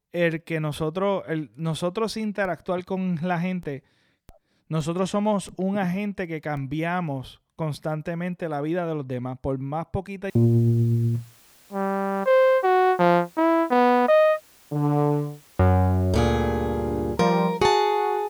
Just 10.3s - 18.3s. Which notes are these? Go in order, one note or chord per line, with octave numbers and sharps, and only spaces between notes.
A#2
G3
C5
F#4
F3
E4
B3
D#5
D3
F#2
D2 G2 A#2 G#4
F3 G3 A#4
F#4 G#4 A5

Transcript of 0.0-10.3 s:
el que nosotros, el, nosotros interactuar con la gente, nosotros somos un agente que cambiamos constantemente la vida de los demás. Por más poquita